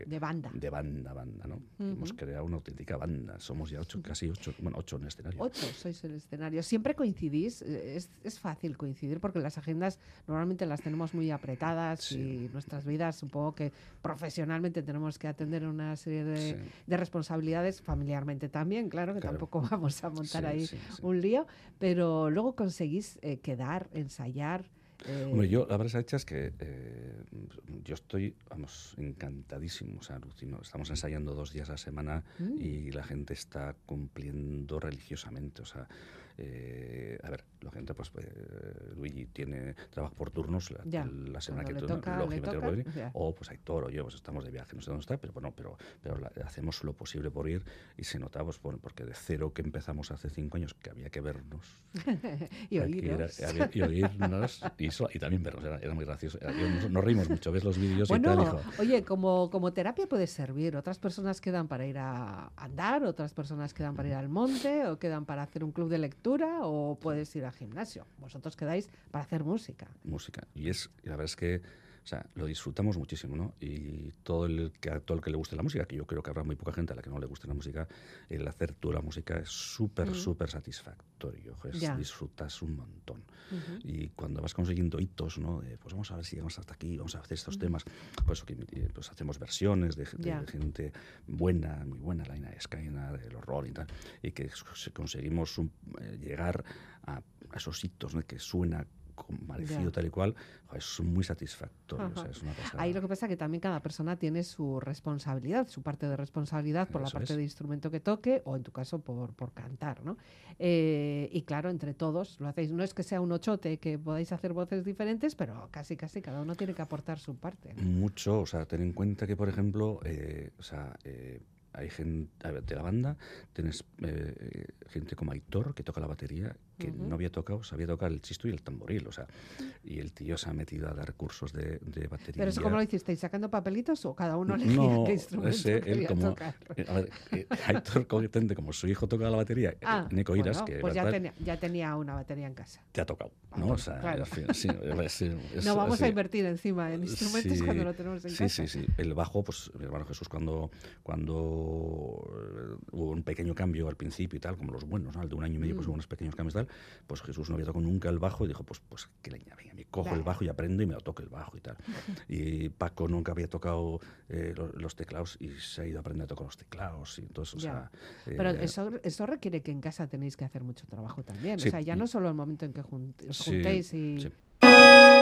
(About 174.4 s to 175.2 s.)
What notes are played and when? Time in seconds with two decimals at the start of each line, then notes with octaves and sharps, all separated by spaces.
174.63 B3 C#4 G#5 D#6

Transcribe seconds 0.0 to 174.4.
De banda. de banda, banda, ¿no? Hemos creado una auténtica banda, somos ya ocho, casi ocho, bueno, ocho en el escenario. Ocho sois el escenario. ¿Siempre coincidís? Eh, Es, es fácil coincidir porque las agendas normalmente las tenemos muy apretadas Sí. y nuestras vidas, supongo que profesionalmente tenemos que atender una serie de, Sí. de responsabilidades, familiarmente también, claro, que Claro. tampoco vamos a montar Sí, ahí sí, sí. un lío, pero luego conseguís eh, quedar, ensayar. eh, Hombre, yo la verdad es que eh, yo estoy, vamos, encantadísimo, o sea, alucino. Estamos ensayando dos días a la semana Mm. y la gente está cumpliendo religiosamente, o sea, eh, a ver, la gente, pues, eh, Luigi tiene trabajo por turnos la, Ya, la semana que toca, le lógicamente, toca, puede o pues Aitor o yo, pues estamos de viaje, no sé dónde está, pero bueno, pero, pero la- hacemos lo posible por ir y se nota, pues, por- porque de cero que empezamos hace cinco años, que había que vernos, y era- había- y oírnos y, so- y también vernos, era, era muy gracioso. Nos, nos reímos mucho, ves los vídeos y Bueno, tal, hijo. oye, como, como terapia puede servir. Otras personas quedan para ir a andar, otras personas quedan para ir al monte, o quedan para hacer un club de lectura, o puedes ir al gimnasio. Vosotros quedáis para hacer música. música. Y es, la verdad es que, o sea, lo disfrutamos muchísimo, ¿no? Y todo el que a todo el que le guste la música, que yo creo que habrá muy poca gente a la que no le guste la música, el hacer tú la música es súper, súper satisfactorio. es- disfrutas un montón. Y cuando vas consiguiendo hitos, ¿no? De, pues vamos a ver si llegamos hasta aquí, vamos a hacer estos temas. Pues, eh, pues hacemos versiones de, de Ya. gente buena, muy buena, la Ina Skyna, de los Rolling y tal, y que conseguimos un- eh, llegar a, a esos hitos, ¿no? Que suena parecido tal y cual, es muy satisfactorio. o sea, Ajá. es una pasada. Ahí lo que pasa es que también cada persona tiene su responsabilidad, su parte de responsabilidad por la parte es. de instrumento que toque o en tu caso por, por cantar, ¿no? Eh, y claro, entre todos lo hacéis. No es que sea un ochote que podáis hacer voces diferentes, pero casi casi cada uno tiene que aportar su parte. ¿no? Mucho, o sea, ten en cuenta que, por ejemplo, eh, o sea, eh, hay gente de la banda, tienes eh, gente como Aitor, que toca la batería, que no había tocado, sabía tocar el chisto y el tamboril, o sea, y el tío se ha metido a dar cursos de, de batería. Pero eso, ¿cómo lo hicisteis? ¿Sacando papelitos o cada uno elegía No, qué instrumento ese, él como. tocar? eh, A ver, eh, Aitor, como su hijo toca la batería, eh, Ah, Neko Iras, bueno, que pues ya tenía, ya tenía una batería en casa. te ha tocado, Ah, ¿no? bueno, o sea, claro. fin, sí, es- es- no vamos a sí. invertir encima en instrumentos Sí, cuando lo tenemos en sí, casa. Sí, sí, El bajo, pues mi hermano Jesús, cuando, cuando hubo un pequeño cambio al principio y tal, como los buenos, ¿no? Al de un año y medio, pues Mm. hubo unos pequeños cambios y tal, pues Jesús no había tocado nunca el bajo y dijo, pues, pues que leña, venga, me cojo el bajo y aprendo y me lo toco el bajo y tal. Y Paco nunca había tocado eh, lo- los, teclados y se ha ido a aprender a tocar los teclados y entonces, o Ya. sea... Pero eh, eso, eso requiere que en casa tenéis que hacer mucho trabajo también. Sí, O sea, ya no solo el momento en que jun- os Sí, juntéis y... sí.